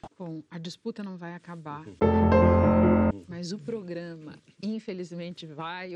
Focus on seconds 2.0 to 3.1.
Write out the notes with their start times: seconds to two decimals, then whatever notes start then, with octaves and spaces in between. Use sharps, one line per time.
2.01 F1 A4
2.22 F1
2.32 C5
2.42 F2
2.63 F1
2.83 F2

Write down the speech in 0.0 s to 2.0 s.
Bom, a disputa não vai acabar,